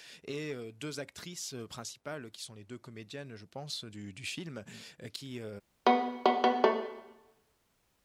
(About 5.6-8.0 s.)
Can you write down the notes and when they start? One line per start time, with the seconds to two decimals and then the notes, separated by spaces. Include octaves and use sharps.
5.87 B3
6.26 B3
6.44 B3
6.64 A3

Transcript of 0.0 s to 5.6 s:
et deux actrices principales qui sont les deux comédiennes, je pense, du, du film, qui,